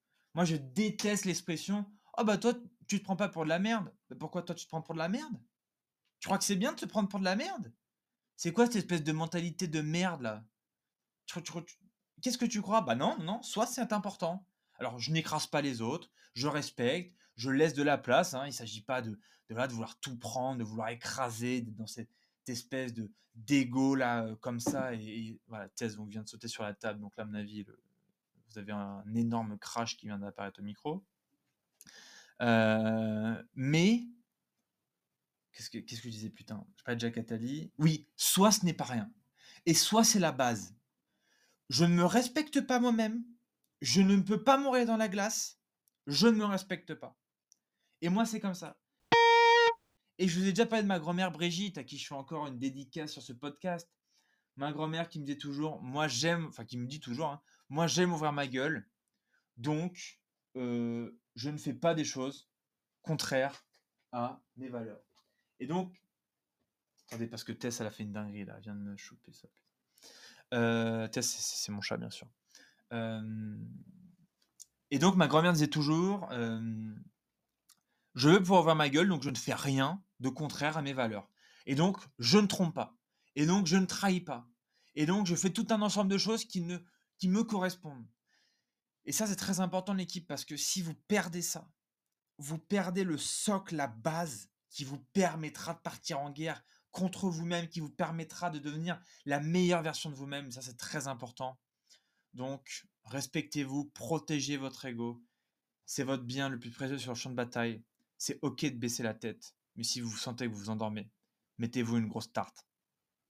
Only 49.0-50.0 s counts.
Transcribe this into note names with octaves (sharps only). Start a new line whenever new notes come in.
A#4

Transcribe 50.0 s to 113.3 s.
Et je vous ai déjà parlé de ma grand-mère Brigitte, à qui je fais encore une dédicace sur ce podcast. Ma grand-mère qui me disait toujours, moi j'aime, enfin qui me dit toujours, hein, moi j'aime ouvrir ma gueule. Donc, euh, je ne fais pas des choses contraires à mes valeurs. Et donc, attendez, parce que Tess, elle a fait une dinguerie là, elle vient de me choper ça. Euh, Tess, c'est mon chat, bien sûr. Euh, et donc, ma grand-mère disait toujours euh, Je veux pouvoir ouvrir ma gueule, donc je ne fais rien de contraire à mes valeurs. Et donc, je ne trompe pas. Et donc, je ne trahis pas. Et donc, je fais tout un ensemble de choses qui, ne, qui me correspondent. Et ça, c'est très important, l'équipe, parce que si vous perdez ça, vous perdez le socle, la base qui vous permettra de partir en guerre contre vous-même, qui vous permettra de devenir la meilleure version de vous-même. Ça, c'est très important. Donc, respectez-vous, protégez votre ego. C'est votre bien le plus précieux sur le champ de bataille. C'est ok de baisser la tête, mais si vous sentez que vous vous endormez, mettez-vous une grosse tarte.